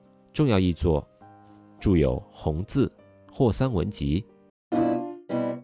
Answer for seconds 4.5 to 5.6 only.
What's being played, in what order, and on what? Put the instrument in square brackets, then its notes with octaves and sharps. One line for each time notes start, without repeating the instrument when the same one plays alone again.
[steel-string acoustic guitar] B2 G3 C4 E4 [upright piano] D4 F4
[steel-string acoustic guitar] B2 G3 C4 E4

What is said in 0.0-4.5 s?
重要译作，著有《红字》《霍桑文集》